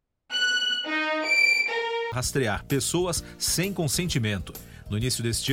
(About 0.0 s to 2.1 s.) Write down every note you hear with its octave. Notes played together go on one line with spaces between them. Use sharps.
F#6
D#4
D7
A#4